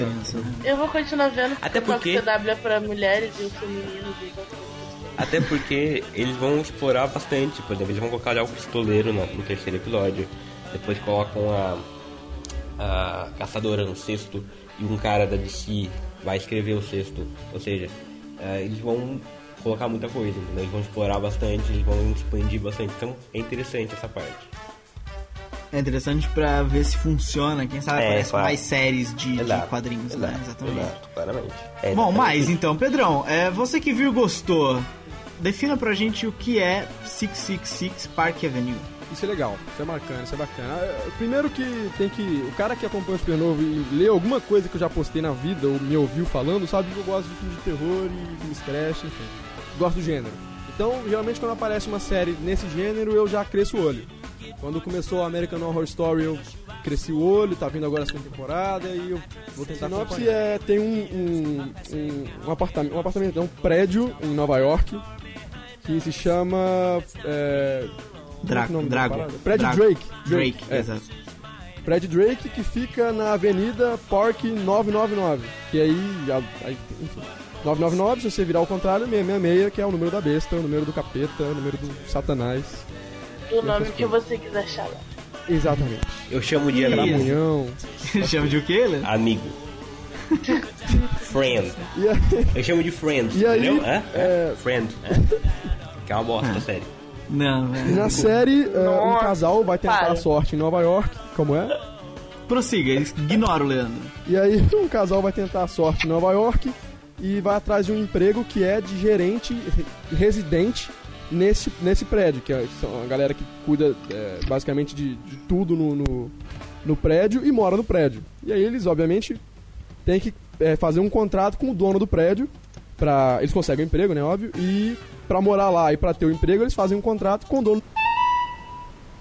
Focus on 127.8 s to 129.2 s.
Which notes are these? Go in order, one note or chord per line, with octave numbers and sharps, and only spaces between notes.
A5
A#5
B5